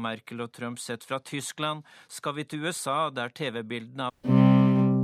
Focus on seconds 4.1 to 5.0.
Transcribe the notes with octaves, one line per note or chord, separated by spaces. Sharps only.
C3 G3